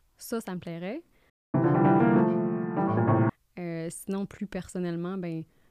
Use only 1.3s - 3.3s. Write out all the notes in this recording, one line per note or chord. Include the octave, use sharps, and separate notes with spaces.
C3 E3
D3 F3
E3 G3
E3 G3
G3 A#3
F3 A3
E3 G3
A2
A#2
A2 C3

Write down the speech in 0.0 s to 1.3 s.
Ça, ça me plairait.